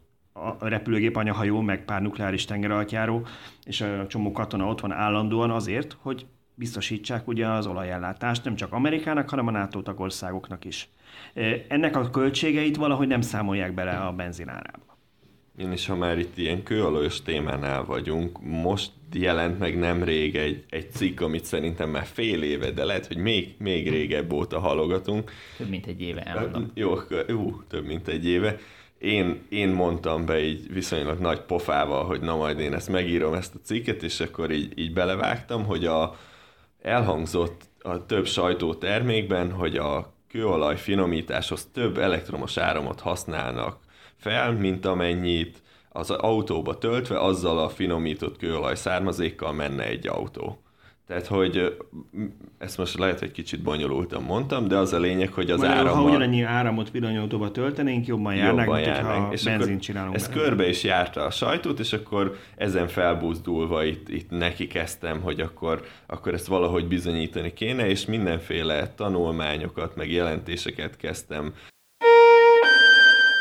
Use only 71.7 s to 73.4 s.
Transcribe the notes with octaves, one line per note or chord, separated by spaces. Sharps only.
A#4
G6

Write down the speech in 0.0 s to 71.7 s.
a repülőgép anyahajó, meg pár nukleáris tengeralattjáró, és a csomó katona ott van állandóan azért, hogy biztosítsák ugye az olajellátást nem csak Amerikának, hanem a NATO tagországoknak is. Ennek a költségeit valahogy nem számolják bele a benzinárába. Én is, ha már itt ilyen kőolajos témánál vagyunk, most jelent meg nemrég egy, egy cikk, amit szerintem már fél éve, de lehet, hogy még, még régebb óta halogatunk. Több mint egy éve, elmondom. Jó, jó, több mint egy éve. Én, én mondtam be így viszonylag nagy pofával, hogy na majd én ezt megírom, ezt a cikket, és akkor így, így belevágtam, hogy a, elhangzott a több sajtótermékben, hogy a kőolaj finomításhoz több elektromos áramot használnak fel, mint amennyit az autóba töltve, azzal a finomított kőolaj származékkal menne egy autó. Tehát, hogy ezt most lehet, hogy kicsit bonyolultan mondtam, de az a lényeg, hogy az áram. Ha ugyanannyi áramot villanyautóba töltenénk, jobban járnánk, jobban mint járnánk. és benzint csinálunk. Ez körbe is járta a sajtót, és akkor ezen felbuzdulva itt, itt neki kezdtem, hogy akkor, akkor ezt valahogy bizonyítani kéne, és mindenféle tanulmányokat, meg jelentéseket kezdtem,